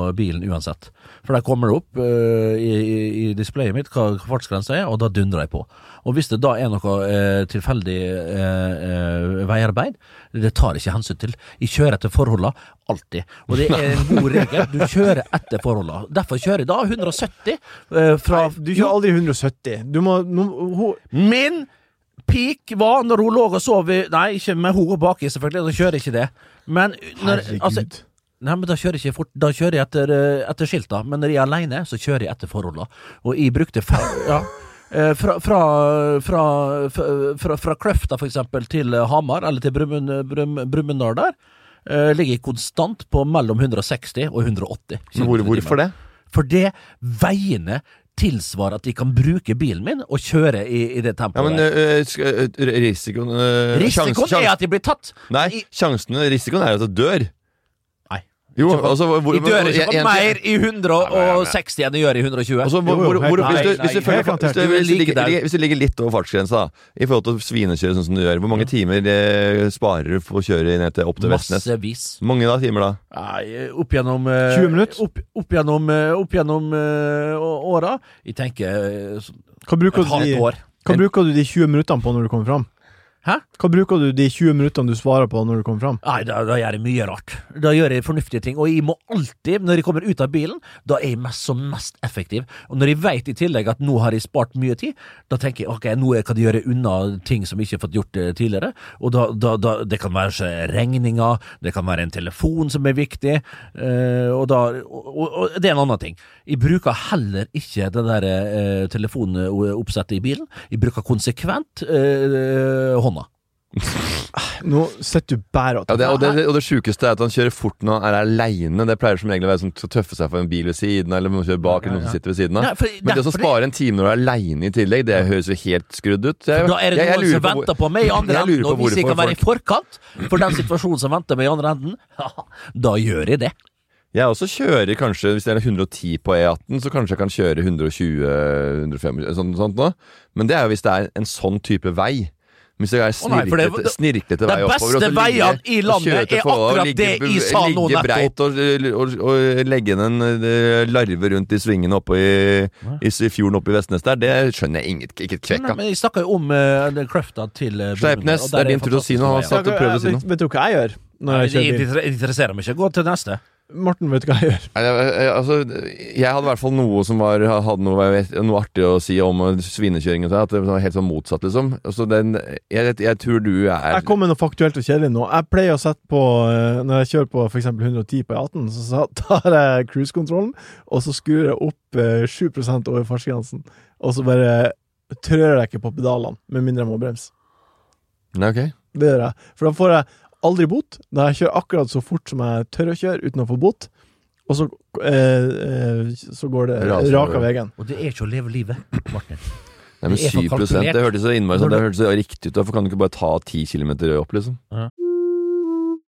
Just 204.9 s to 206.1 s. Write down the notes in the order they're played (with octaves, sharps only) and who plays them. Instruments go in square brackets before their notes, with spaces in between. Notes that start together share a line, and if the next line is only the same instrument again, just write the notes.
[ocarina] F4
E4